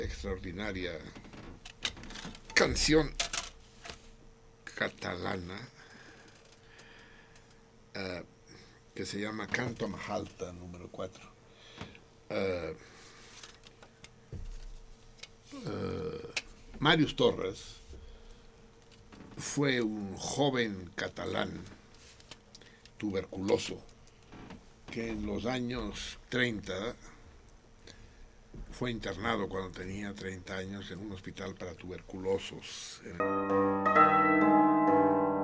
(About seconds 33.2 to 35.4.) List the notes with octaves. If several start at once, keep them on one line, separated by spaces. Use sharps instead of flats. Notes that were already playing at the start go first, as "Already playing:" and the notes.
Already playing: G2 D#5
G2
D#5
D#3 E5
G#3
G2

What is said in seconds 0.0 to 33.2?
extraordinaria canción catalana eh, que se llama Canto a Majalta, número 4. Eh, Marius Torres fue un joven catalán tuberculoso que en los años 30 fue internado cuando tenía 30 años en un hospital para tuberculosos en